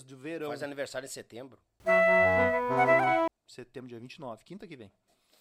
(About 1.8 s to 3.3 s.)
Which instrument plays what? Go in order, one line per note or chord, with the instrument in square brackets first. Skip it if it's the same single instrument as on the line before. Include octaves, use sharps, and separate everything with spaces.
[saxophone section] F#3 [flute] E5
[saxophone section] F#3
F#2
B3
B3
C3
[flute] F#5
[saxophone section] E4 [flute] E5
[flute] G5
[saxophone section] E4 [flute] F#5